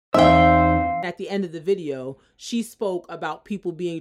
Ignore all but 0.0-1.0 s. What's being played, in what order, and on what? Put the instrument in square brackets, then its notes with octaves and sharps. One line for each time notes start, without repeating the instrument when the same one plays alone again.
[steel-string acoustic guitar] E2 C4 D#4 [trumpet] C5 [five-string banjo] E5 G5 [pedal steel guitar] F5 E6